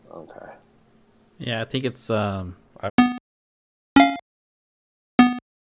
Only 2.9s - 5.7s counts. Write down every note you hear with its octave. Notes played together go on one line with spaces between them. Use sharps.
B3
C#4 F5
B3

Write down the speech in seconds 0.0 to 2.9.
Okay. yeah. I think it's um, I, I